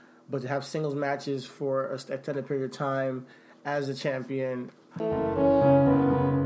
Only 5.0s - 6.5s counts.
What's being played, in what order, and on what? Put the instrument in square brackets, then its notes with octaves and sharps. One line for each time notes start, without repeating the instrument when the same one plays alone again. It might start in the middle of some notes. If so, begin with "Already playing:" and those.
Already playing: [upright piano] E3 [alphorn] A3
[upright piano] F#1
[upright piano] E3 [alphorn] C#4
[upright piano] C#3
[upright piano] F#1 [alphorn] B3
[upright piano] C#3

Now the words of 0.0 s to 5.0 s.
but to have singles matches for a extended period of time as a champion,